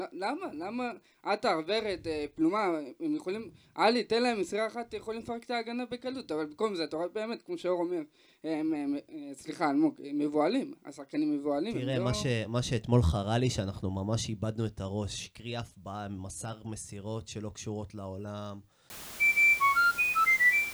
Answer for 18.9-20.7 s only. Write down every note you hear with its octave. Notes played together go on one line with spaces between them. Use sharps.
D7
D7
C#6
F6
D#7
E6
C7
B6
D7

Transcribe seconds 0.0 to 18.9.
למה? למה עטר, ורד, אה, פלומה, הם יכולים... עלי, תן להם מסירה אחת, יכולים לפרק את ההגנה בקלות, אבל במקום זה, אתה רואה באמת, כמו שאור אומר, הם, הם, אה, סליחה, אלמוג, הם מבוהלים, השחקנים מבוהלים. תראה, לא- מה, ש, מה שאתמול חרה לי, שאנחנו ממש איבדנו את הראש. קריאף בא מסר מסירות שלא קשורות לעולם.